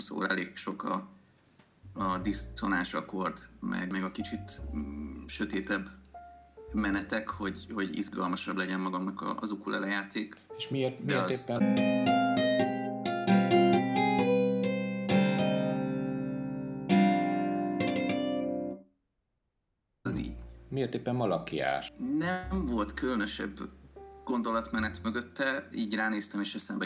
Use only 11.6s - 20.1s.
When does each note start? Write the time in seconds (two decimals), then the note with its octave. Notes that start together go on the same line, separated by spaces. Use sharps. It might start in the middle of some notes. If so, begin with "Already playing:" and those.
Already playing: B2 G#3 C4
11.77 D#5
12.06 F5
12.37 D#5
12.59 G4
13.05 F4
13.27 B2 G3 C4 F4 G4
13.51 F4
13.73 G4
13.96 G#4
14.19 B4
14.63 C5
15.09 D2 C3 G3 C5
15.38 D#5
16.89 F2 C3 G3 D4 F4
17.80 C5
17.87 D5
17.96 C5
18.09 D5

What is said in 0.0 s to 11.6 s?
szóval elég sok a, a diszonás akkord, meg, meg a kicsit mm, sötétebb menetek, hogy, hogy izgalmasabb legyen magamnak az ukulele játék. És miért, miért, az, éppen,